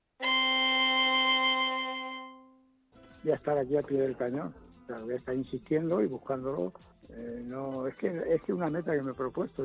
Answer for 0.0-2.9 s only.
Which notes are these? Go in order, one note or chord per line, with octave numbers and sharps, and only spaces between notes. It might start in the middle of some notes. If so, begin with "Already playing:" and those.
C4 C6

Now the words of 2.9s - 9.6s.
ya estar aquí a pie del cañón. O sea, voy a estar insistiendo y buscándolo. Eh, no, es que es que una meta que me he propuesto.